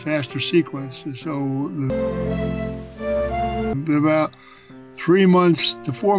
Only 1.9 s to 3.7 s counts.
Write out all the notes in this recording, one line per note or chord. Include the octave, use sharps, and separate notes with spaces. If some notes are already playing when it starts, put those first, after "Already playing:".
Already playing: C2 C3 F3 A3 C5
E5
C2 A#2 A3 D5
F5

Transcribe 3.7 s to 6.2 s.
about three months to four